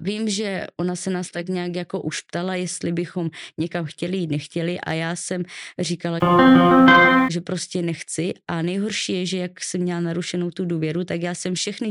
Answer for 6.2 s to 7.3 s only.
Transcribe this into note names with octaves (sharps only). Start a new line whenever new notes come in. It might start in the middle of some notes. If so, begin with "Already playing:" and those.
F3
C4
F3
C4
F3 C5
C4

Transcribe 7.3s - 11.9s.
že prostě nechci. A nejhorší je, že jak jsem měla narušenou tu důvěru, tak já jsem všechny